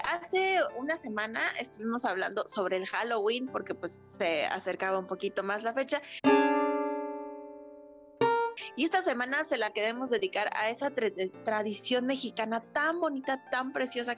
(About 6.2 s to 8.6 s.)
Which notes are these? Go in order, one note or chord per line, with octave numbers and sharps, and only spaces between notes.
C#4 D4 G#4
A#4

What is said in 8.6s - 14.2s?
y esta semana se la queremos dedicar a esa tradición mexicana tan bonita, tan preciosa